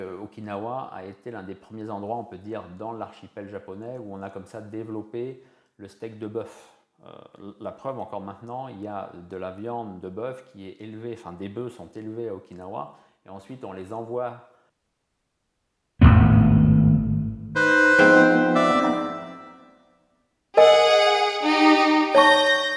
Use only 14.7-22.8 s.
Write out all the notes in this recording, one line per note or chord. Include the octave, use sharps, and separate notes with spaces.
G#1 F#2 A2 B3
D#4 B4 C5
G#2 F3 B3 C4 F5
D5 E5
B3 C4 D#4
G#4 A#4 D#5 F#5 G#5
D#4 G4
C#5 A5 C#6 G6 A#6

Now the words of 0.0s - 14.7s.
euh, Okinawa a été l'un des premiers endroits, on peut dire, dans l'archipel japonais où on a comme ça développé le steak de bœuf. Euh, la preuve encore maintenant, il y a de la viande de bœuf qui est élevée, enfin des bœufs sont élevés à Okinawa et ensuite on les envoie